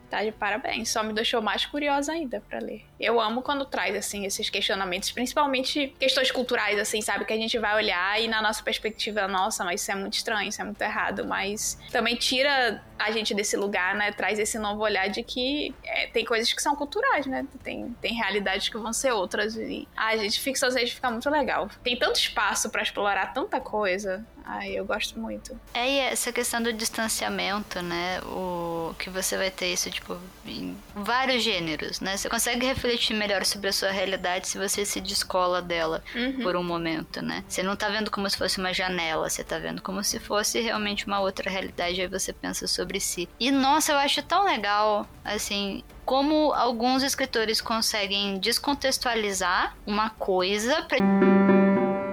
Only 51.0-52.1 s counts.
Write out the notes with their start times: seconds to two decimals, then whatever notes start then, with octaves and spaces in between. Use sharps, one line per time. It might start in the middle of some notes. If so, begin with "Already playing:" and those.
Already playing: G3
51.22 G3
51.49 G3
51.77 G3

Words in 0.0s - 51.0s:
tá de parabéns. Só me deixou mais curiosa ainda para ler. Eu amo quando traz, assim, esses questionamentos, principalmente questões culturais, assim, sabe? Que a gente vai olhar e na nossa perspectiva, nossa, mas isso é muito estranho, isso é muito errado. Mas também tira a gente desse lugar, né? Traz esse novo olhar de que é, tem coisas que são culturais, né? Tem, tem realidades que vão ser outras. E, a gente, ficção científica fica muito legal. Tem tanto espaço para explorar tanta coisa. Ai, eu gosto muito. É, e essa questão do distanciamento, né? O que você vai ter isso, tipo, em vários gêneros, né? Você consegue refletir melhor sobre a sua realidade se você se descola dela uhum. por um momento, né? Você não tá vendo como se fosse uma janela, você tá vendo como se fosse realmente uma outra realidade, aí você pensa sobre si. E nossa, eu acho tão legal, assim, como alguns escritores conseguem descontextualizar uma coisa para